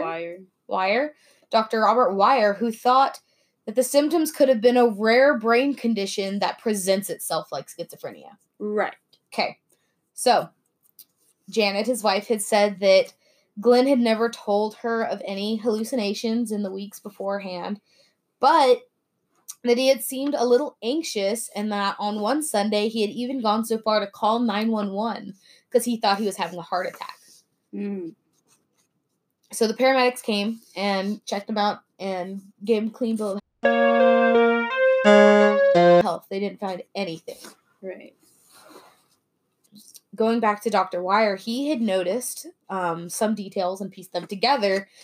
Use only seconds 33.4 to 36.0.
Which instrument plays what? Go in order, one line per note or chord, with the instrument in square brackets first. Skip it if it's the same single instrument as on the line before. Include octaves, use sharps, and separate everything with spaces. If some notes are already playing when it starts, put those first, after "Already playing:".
[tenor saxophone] A#3 [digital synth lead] C#5
[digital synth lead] C5
A#4
C5
[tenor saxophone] G#3 [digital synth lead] C#5
[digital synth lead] C#5
[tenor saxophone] F3 [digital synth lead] C5